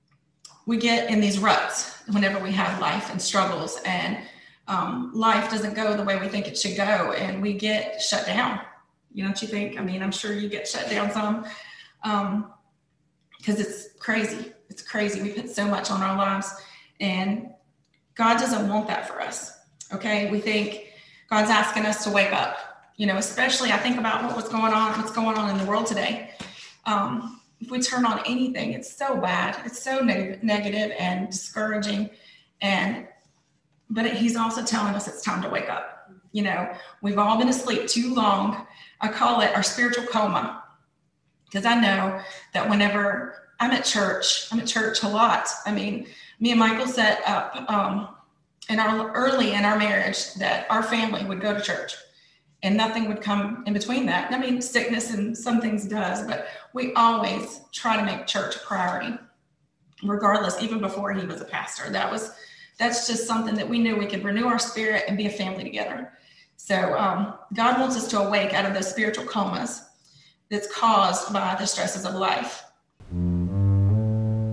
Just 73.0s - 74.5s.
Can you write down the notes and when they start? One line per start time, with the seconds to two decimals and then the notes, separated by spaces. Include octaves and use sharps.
73.11 F2
73.51 G2
73.90 A2